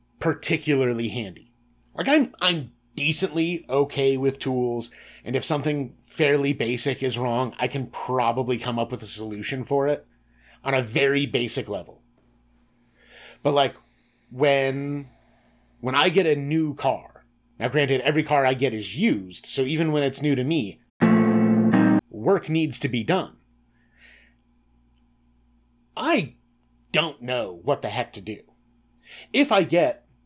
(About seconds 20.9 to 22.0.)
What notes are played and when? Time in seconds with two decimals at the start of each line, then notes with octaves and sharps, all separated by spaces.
21.02 A#2 F3 A3
21.73 A#2 G3 C4 D#4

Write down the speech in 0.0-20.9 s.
particularly handy. Like I'm I'm decently okay with tools, and if something fairly basic is wrong, I can probably come up with a solution for it on a very basic level. But like when when I get a new car, now granted every car I get is used, so even when it's new to me,